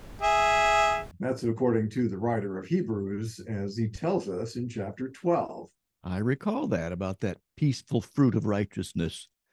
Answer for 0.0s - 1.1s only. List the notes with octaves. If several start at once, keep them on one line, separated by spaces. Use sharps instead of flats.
G#4 E5